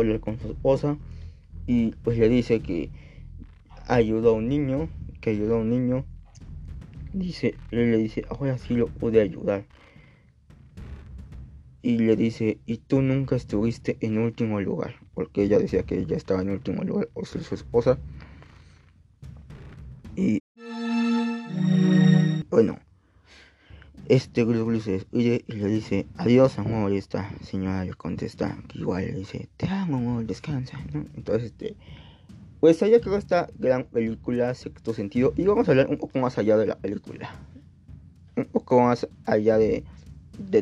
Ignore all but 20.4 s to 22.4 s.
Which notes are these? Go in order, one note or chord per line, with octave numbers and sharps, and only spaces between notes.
A#3 A5 E6
D#3 F#3 A#6